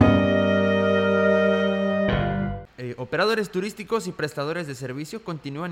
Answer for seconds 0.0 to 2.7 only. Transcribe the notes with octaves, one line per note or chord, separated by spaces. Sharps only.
G2 G3 B3 C#4 A#4 D#5
G1 A#2 G4 B4 F5